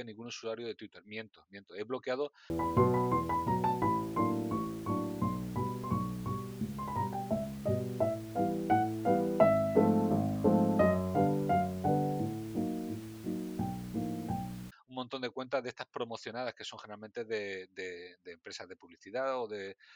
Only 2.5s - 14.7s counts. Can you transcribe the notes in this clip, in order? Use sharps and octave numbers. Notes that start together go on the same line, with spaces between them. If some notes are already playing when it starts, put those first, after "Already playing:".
Already playing: E2
B5
B2 F#3 C6
B5
E2 C6
B5
B2 F#3 A#5
A5
A1 B5
A2 F#3 A#3 D4 C6
A1 C#6
A2 F#3 A#3 D4 C#6
B1 C6
B2 G3 B5
C6
B1 C#6
B2 G3 C#6
C#2
C6
B5
B2 G3 A#5
G5
C#2 E5
B2 G3 D#5
A2 E5
E3 G3 B3 F5
A2 F#5
E3 G3 B3 F5
G#1 E5
G#2 F3 A3 C4
G#1
G#2 F3 A3 C4
F#2 D#5
D3 G3 B3 D4 F5
F#2 F5
D3 G3 B3 D4 F#5
A2
F#3 A#3 D#4
A2
F#3 A#3 D#4
B1 G5
A2 F3 A#3 D#4
B1 G5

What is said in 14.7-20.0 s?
un montón de cuentas de estas promocionadas que son generalmente de, empresas de publicidad o de,